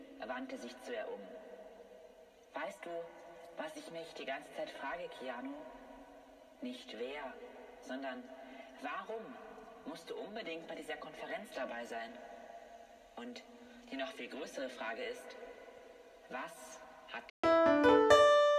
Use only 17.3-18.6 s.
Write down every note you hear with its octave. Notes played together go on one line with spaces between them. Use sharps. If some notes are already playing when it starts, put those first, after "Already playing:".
E4
D4
B4
A4
D5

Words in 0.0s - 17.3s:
wandte sich zu ihr um. Weißt du, was ich mich die ganze Zeit frage, Keanu? Nicht wer, sondern warum musst du unbedingt bei dieser Konferenz dabei sein? Und die noch viel größere Frage ist, was hat